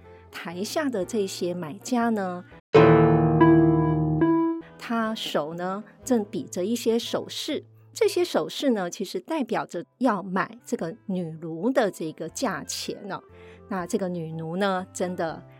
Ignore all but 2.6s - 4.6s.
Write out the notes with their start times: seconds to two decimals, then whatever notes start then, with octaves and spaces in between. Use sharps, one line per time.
2.75 D#2 A#2 E3 A4
3.41 E4
4.21 E4